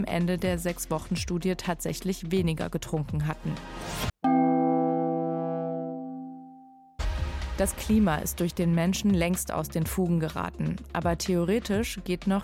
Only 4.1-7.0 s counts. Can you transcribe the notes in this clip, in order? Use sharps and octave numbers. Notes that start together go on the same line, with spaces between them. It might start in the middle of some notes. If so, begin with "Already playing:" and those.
E3 C4 G5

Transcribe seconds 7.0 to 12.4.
Das Klima ist durch den Menschen längst aus den Fugen geraten, aber theoretisch geht noch